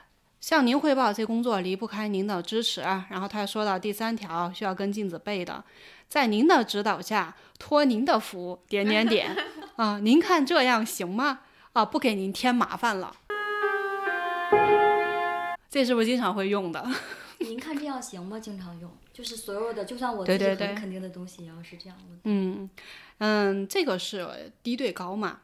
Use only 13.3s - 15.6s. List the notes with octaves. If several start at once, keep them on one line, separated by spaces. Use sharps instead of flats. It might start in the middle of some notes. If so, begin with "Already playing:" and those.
Already playing: G#4
G4
F4
F4 G#4
F4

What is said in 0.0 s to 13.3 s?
向您汇报，这工作离不开您的支持啊。然后他说到第三条，需要跟镜子背的，在您的指导下，托您的福，点点点啊，您看这样行吗？啊，不给您添麻烦了，